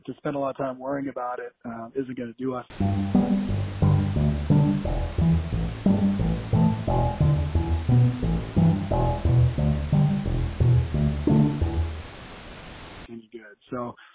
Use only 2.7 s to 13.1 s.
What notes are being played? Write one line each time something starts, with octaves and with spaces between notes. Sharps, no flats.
G2
G3 B3
G1
G2 D3 G3
D2
D3 G3 D4
E1
E2 E3
A1
G2 G3
A1
A2 E3 A3
E1
E2 D3
E2
B2 B3
A1
G2 E3
E1
E2 B2
D2
D3 G3
E1
E2 B2
D2
D3 A3 D4
E2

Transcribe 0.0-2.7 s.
to spend a lot of time worrying about it uh, isn't going to do us